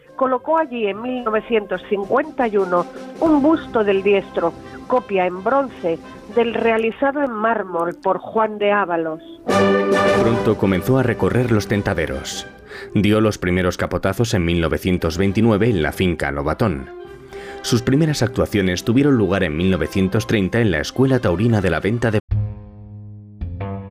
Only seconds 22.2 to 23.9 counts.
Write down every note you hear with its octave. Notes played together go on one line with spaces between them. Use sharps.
G#2
F2
G2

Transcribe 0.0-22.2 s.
colocó allí en 1951 un busto del diestro, copia en bronce del realizado en mármol por Juan de Ábalos. Pronto comenzó a recorrer los tentaderos. Dio los primeros capotazos en 1929 en la finca Lobatón. Sus primeras actuaciones tuvieron lugar en 1930 en la Escuela Taurina de la Venta de